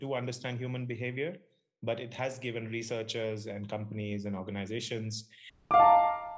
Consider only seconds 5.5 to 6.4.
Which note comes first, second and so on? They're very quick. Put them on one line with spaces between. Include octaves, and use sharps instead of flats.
D6 F5 D#5 A5 A#5